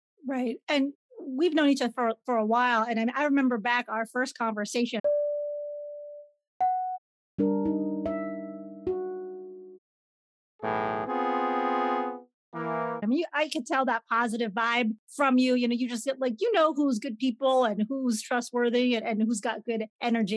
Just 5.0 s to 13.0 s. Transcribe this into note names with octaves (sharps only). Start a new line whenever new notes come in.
D5
F#5
G3 D4 A#4
D#4
E5
F#4
B1 A2 E3 G#4
B3 C4 F4 G#4
E3 A#3